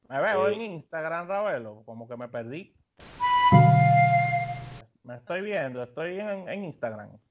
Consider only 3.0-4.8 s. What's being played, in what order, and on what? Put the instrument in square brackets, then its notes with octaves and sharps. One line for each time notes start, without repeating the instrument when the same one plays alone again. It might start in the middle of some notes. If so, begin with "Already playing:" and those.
[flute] B5
[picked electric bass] B2 D3 F#3 [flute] F5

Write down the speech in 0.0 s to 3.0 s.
Me veo eh, en Instagram, Ravelo, como que me perdí.